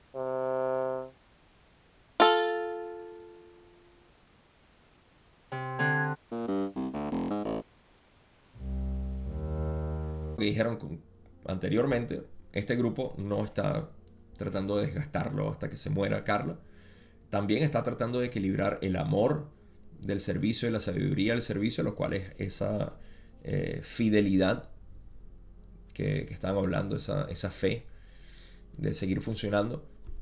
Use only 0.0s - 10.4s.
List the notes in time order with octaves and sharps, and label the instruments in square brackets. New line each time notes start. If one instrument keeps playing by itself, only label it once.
[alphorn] C3
[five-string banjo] F4 A4
[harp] C3
[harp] D3 C4 F#6 [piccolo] G#6
[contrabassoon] A#2
G2
C2
D2
F1
G#2
A1
[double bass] C2
D#2